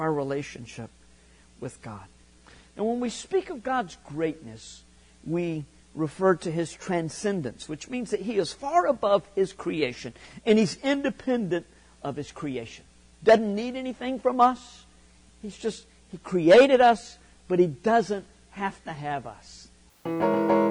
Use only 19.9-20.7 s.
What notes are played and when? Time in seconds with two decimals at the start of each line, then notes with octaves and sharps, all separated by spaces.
20.05 E3
20.20 G#3 E4 A#4 C#5
20.34 E3
20.49 G#3 E4 A#4 C#5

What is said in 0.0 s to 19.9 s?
our relationship with God. And when we speak of God's greatness, we refer to his transcendence, which means that he is far above his creation and he's independent of his creation. Doesn't need anything from us. He's just, he created us, but he doesn't have to have us.